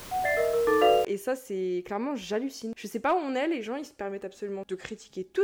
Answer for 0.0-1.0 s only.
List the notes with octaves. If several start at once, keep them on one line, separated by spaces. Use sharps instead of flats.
F#5
D5 E5 A6 C7
A#4 D#5 E5
A#4
D#4 A4 D6 A6
F#4 A4 B4 D5 F5 F7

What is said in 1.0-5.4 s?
Et ça, c'est clairement, j'hallucine. Je sais pas où on est, les gens, ils se permettent absolument de critiquer tout